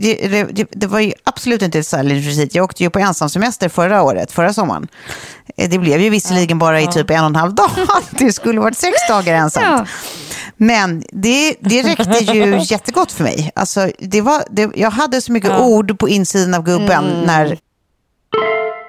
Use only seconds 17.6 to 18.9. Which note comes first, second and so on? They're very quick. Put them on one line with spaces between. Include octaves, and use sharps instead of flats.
A4 C6 E5 F5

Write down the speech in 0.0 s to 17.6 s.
det, det, det var ju absolut inte ett retreat. Jag åkte ju på ensamsemester förra året, förra sommaren. Eh, Det blev ju visserligen bara i typ en och en halv dag. Det skulle varit sex dagar ensamt. Ja. Men det, det räckte ju jättegott för mig. Alltså, det var, det, jag hade så mycket ord på insidan av gubben när